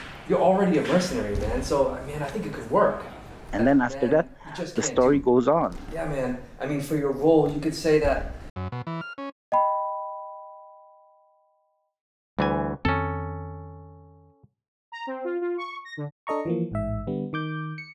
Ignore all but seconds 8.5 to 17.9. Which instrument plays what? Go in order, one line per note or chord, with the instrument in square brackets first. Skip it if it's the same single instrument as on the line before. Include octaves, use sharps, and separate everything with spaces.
[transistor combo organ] F#2
B2
E3
F6
C#4
[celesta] D#5 G5 B5
[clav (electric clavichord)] D2 E3 G#5 [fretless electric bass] G3
[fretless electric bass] F2 D#3 C4 [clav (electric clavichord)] C#4 A4
[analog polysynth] A#5
C4
F4
F4
C#6
A#6
D3
[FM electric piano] D4 A4 D#5 A#5 C#6
E3 F3 A#3
A1 G#2 E5
D3 G3 B3
D#3 D6 G6
C#7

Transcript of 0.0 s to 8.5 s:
you're already a mercenary, man, so, I mean, I think it could work. And then after that, just the story goes on. Yeah, man. I mean, for your role, you could say that